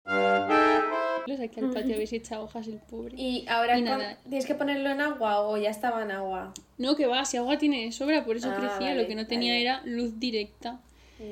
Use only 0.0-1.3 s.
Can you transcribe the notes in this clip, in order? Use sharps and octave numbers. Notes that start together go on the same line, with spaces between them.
G2 F5
D#4 G#4 A4 E5 G5
E4 C5